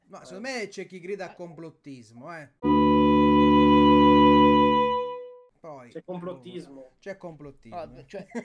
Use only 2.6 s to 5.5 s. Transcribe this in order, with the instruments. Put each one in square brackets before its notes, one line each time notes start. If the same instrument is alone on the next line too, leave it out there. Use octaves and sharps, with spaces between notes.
[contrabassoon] D2 [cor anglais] B4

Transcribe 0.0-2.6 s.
Ma Eh, secondo me c'è chi grida a complottismo, eh.